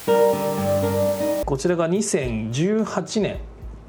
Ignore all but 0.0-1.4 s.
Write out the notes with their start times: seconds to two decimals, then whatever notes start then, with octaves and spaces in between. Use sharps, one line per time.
0.07 G3 A#4
0.33 D3
0.57 G2
0.82 D4 A#4
1.08 G3
1.20 D#4